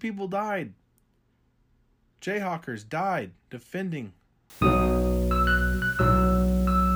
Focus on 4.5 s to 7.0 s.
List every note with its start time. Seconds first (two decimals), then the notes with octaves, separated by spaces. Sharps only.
4.61 B1 B2 F#3 D#6
5.31 E6
5.47 F#6
5.82 F#6
5.99 B1 A2 F#3 E6
6.67 E6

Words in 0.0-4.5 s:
people died. Jayhawkers died defending